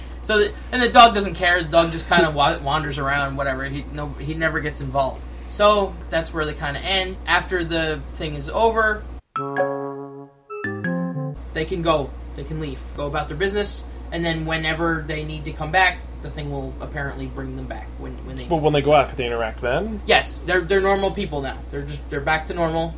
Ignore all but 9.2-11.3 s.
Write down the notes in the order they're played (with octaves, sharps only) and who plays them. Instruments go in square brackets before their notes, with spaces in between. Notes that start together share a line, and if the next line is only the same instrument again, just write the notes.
[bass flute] C#3 [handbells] E6
[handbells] C#5 F#5 G#6
[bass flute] G#4 [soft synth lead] E6
[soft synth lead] G#2 [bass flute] G4 [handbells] A6
[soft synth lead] F3 [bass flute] C4 [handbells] G#6
[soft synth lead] D3 [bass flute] C4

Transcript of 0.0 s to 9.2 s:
so the, and the dog doesn't care. The dog just kind of wa- wanders around, whatever. He no he never gets involved. So that's where they kind of end. After the thing is over,